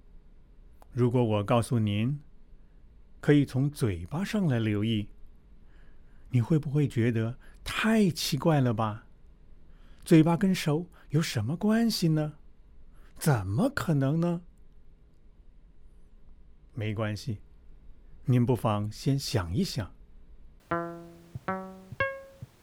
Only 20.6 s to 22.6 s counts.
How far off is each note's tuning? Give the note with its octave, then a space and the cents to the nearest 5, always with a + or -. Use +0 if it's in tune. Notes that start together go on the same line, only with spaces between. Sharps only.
E3 +45
F#3 +35
C#5 -35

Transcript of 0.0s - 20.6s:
如果我告诉您，可以从嘴巴上来留意，你会不会觉得？太奇怪了吧？嘴巴跟手有什么关系呢？怎么可能呢？没关系，您不妨先想一想，